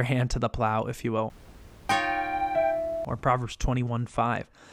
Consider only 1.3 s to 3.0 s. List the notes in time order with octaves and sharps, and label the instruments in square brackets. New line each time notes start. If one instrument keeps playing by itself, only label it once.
[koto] D#4 F4 C#5 [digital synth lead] G5
[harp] E5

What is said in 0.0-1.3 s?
hand to the plow, if you will.